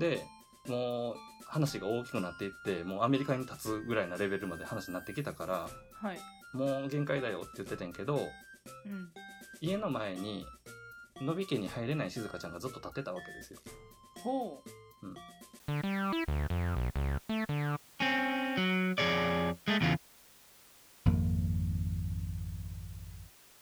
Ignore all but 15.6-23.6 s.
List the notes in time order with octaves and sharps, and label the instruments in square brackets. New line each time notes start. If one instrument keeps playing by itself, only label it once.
[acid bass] D3
G3
E4
D2
F2
B1
C#2
A3
D3
[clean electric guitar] C4 C#4
F#3
F2 F3 G#4 C#5 D5
G#3 A3
E2 C#3 E3 F4
[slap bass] G#1 F2 A#3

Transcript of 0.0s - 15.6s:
で、もう話が大きくなっていって、もうアメリカに立つぐらいなレベルまで話になってきたから、はい。もう限界だよって言ってたんやけど、うん。家の前に、のび家に入れない静香ちゃんがずっと立ってたわけですよ。ほ